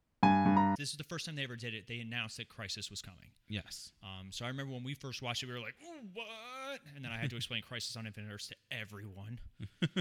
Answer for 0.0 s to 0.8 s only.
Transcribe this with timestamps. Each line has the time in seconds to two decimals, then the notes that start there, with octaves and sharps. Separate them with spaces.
0.23 G2 G#5
0.46 G2
0.57 A#5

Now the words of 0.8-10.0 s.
This is the first time they ever did it. They announced that Crisis was coming. Yes. Um, so I remember when we first watched it, we were like, "What?" And then I had to explain Crisis on Infinite Earths to everyone.